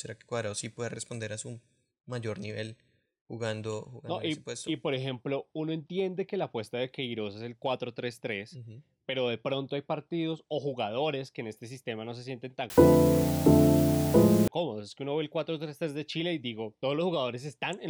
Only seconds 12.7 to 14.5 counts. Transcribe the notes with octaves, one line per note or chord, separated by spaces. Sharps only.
F2 D3 F3 A3 B4
F2 D3 F3 A3
A2 F3 G#3 B4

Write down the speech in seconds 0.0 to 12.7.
¿Será que Cuadrado sí puede responder a su mayor nivel jugando, jugando No, en y, ese puesto? y, por ejemplo, uno entiende que la apuesta de Queiroz es el 4-3-3. Ujú. Pero de pronto hay partidos o jugadores que en este sistema no se sienten tan